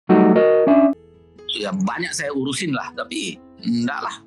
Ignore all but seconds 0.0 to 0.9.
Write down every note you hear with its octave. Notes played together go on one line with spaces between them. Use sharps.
F#3 G3 A3 D#4 F#4
F#4 A#4 D#5
C#4 D4 E5